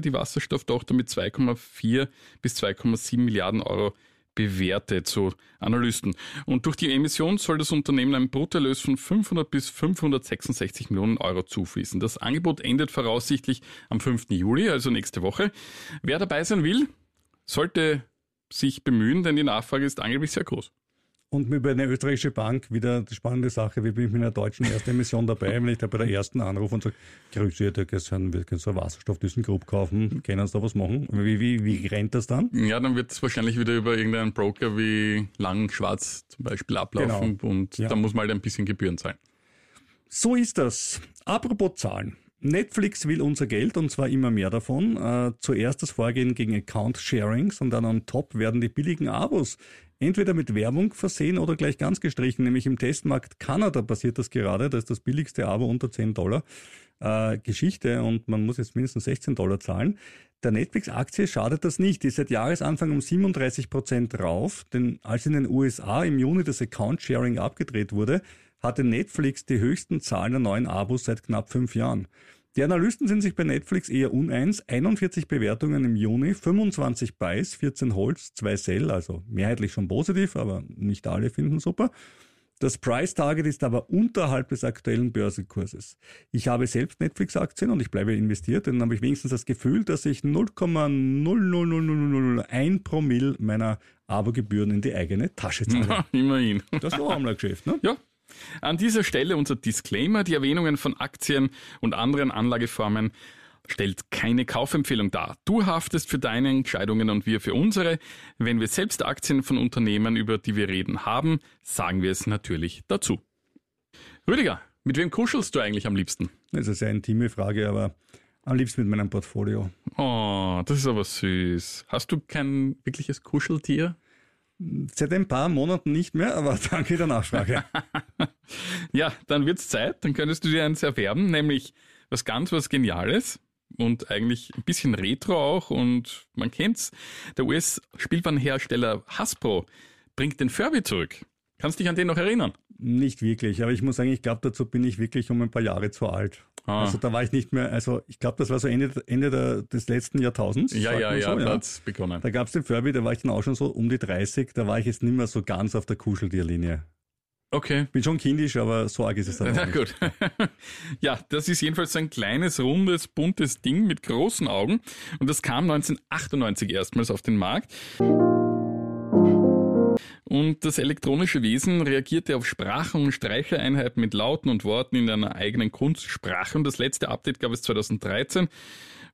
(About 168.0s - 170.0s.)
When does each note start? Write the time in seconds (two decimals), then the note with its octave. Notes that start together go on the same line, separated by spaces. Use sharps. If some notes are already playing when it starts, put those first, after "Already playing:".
Already playing: A#2 F3 G4
168.09 D#4
168.19 F4
169.13 G#2 F3 D4
169.43 C4
169.75 A#3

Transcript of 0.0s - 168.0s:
die Wasserstofftochter mit 2,4 bis 2,7 Milliarden Euro bewertet, so Analysten. Und durch die Emission soll das Unternehmen einen Bruttoerlös von 500 bis 566 Millionen Euro zufließen. Das Angebot endet voraussichtlich am 5. Juli, also nächste Woche. Wer dabei sein will, sollte sich bemühen, denn die Nachfrage ist angeblich sehr groß. Und mit einer österreichische Bank wieder die spannende Sache, wie bin ich mit einer deutschen ersten Emission dabei, wenn ich da bei der ersten anrufe und sage, grüße dich, wir können so eine Wasserstoff Group kaufen, können Sie da was machen? Wie, wie, wie rennt das dann? Ja, dann wird es wahrscheinlich wieder über irgendeinen Broker wie Lang Schwarz zum Beispiel ablaufen Genau. und Ja. da muss mal ein bisschen Gebühren zahlen. So ist das. Apropos Zahlen. Netflix will unser Geld und zwar immer mehr davon. Äh, zuerst das Vorgehen gegen Account Sharings und dann on top werden die billigen Abos entweder mit Werbung versehen oder gleich ganz gestrichen. Nämlich im Testmarkt Kanada passiert das gerade. Da ist das billigste Abo unter 10 Dollar äh, Geschichte und man muss jetzt mindestens 16 Dollar zahlen. Der Netflix-Aktie schadet das nicht. Die ist seit Jahresanfang um 37 Prozent rauf, denn als in den USA im Juni das Account-Sharing abgedreht wurde, hatte Netflix die höchsten Zahlen der neuen Abos seit knapp fünf Jahren. Die Analysten sind sich bei Netflix eher uneins. 41 Bewertungen im Juni, 25 Buys, 14 Holds, 2 Sell, also mehrheitlich schon positiv, aber nicht alle finden super. Das Price Target ist aber unterhalb des aktuellen Börsenkurses. Ich habe selbst Netflix-Aktien und ich bleibe investiert, dann habe ich wenigstens das Gefühl, dass ich 0,00001 Promille meiner Abogebühren in die eigene Tasche zahle. Immerhin. Das war auch ein Geschäft, ne? Ja. An dieser Stelle unser Disclaimer, die Erwähnungen von Aktien und anderen Anlageformen stellt keine Kaufempfehlung dar. Du haftest für deine Entscheidungen und wir für unsere. Wenn wir selbst Aktien von Unternehmen, über die wir reden, haben, sagen wir es natürlich dazu. Rüdiger, mit wem kuschelst du eigentlich am liebsten? Das ist eine sehr intime Frage, aber am liebsten mit meinem Portfolio. Oh, das ist aber süß. Hast du kein wirkliches Kuscheltier? Seit ein paar Monaten nicht mehr, aber danke der Nachfrage. ja, dann wird's Zeit. Dann könntest du dir eins erwerben, nämlich was ganz was Geniales und eigentlich ein bisschen Retro auch und man kennt's. Der US-Spielwarenhersteller Hasbro bringt den Furby zurück. Kannst dich an den noch erinnern? Nicht wirklich, aber ich muss sagen, ich glaube, dazu bin ich wirklich um ein paar Jahre zu alt. Ah. Also da war ich nicht mehr, also ich glaube, das war so Ende, Ende der, des letzten Jahrtausends. Ja, ja, ja, so, ja, hat's begonnen. Da gab's den Furby, da war ich dann auch schon so um die 30, da war ich jetzt nicht mehr so ganz auf der Kuscheltierlinie. Okay. Bin schon kindisch, aber so arg ist es dann Na gut. ja, das ist jedenfalls so ein kleines, rundes, buntes Ding mit großen Augen. Und das kam 1998 erstmals auf den Markt.